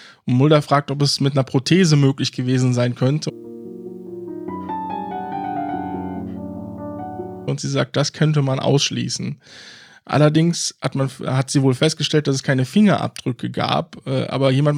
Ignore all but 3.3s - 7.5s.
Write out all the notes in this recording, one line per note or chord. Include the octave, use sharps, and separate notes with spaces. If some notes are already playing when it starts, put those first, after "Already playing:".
Already playing: A#2 A#3 D#4
A#3
F#3
F#3
A#2
D#4
F#2 B5
F#2 A5
G3 G#5
G3 F#5
D3 G5
F#5
D3 F5
F#2 F#5
F#2
A2
D4
A2
D4
D4 F#5
F#3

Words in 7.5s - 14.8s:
Und sie sagt, das könnte man ausschließen. Allerdings hat, man, hat sie wohl festgestellt, dass es keine Fingerabdrücke gab, äh, aber jemand